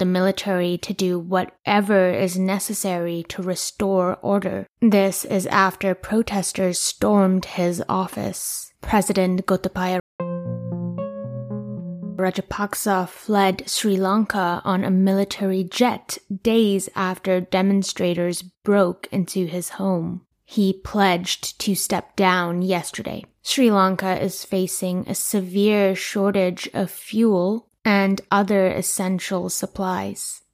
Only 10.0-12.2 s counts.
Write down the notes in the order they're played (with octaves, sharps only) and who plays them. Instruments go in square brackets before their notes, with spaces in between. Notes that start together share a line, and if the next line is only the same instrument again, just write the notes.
[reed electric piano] F3 C5
A#2
F3
G#3 C#5
B2
G#3
F3
G#3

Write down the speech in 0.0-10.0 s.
military to do whatever is necessary to restore order. This is after protesters stormed his office. President Gotabaya